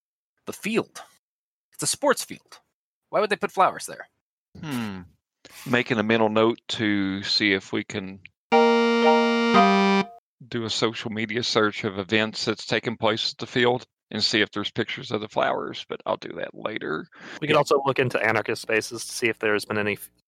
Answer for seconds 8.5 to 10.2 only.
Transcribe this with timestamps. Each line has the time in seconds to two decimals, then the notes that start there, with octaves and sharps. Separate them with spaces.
8.52 A#3 A#4 D#5 G5 A#5
9.03 A#4 D#5 G5 A#5
9.54 G3 F5 C6 D#6 G6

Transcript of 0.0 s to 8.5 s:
the field? It's a sports field. Why would they put flowers there? Hmm. Making a mental note to see if we can